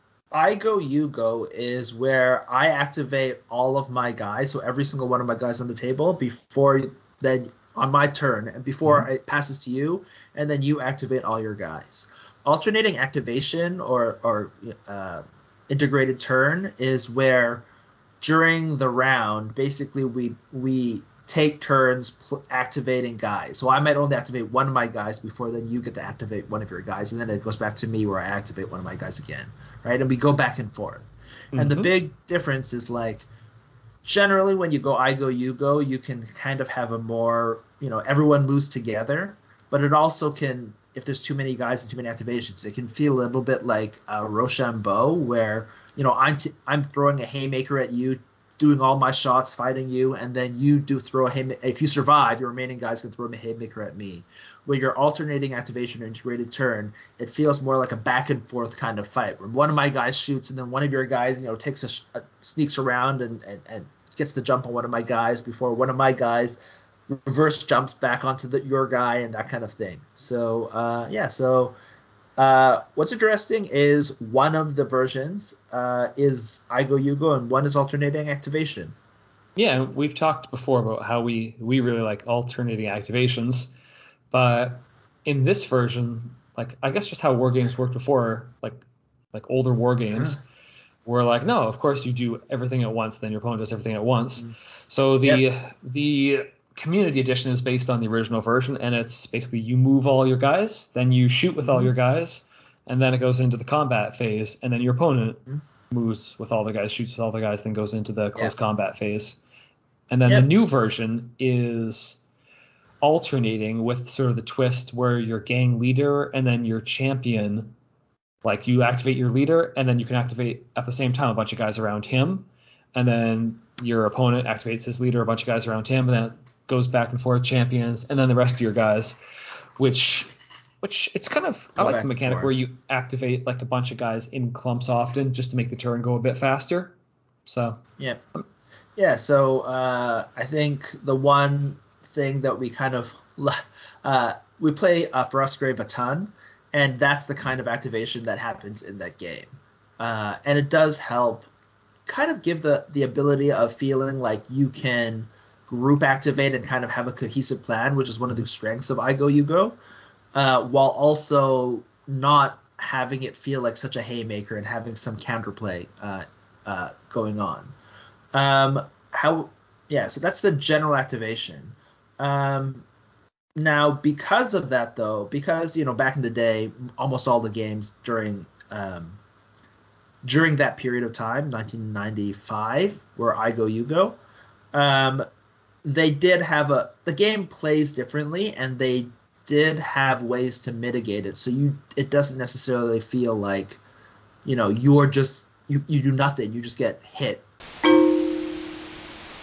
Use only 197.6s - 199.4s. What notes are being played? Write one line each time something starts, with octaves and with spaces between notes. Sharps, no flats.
D#4 F4 C5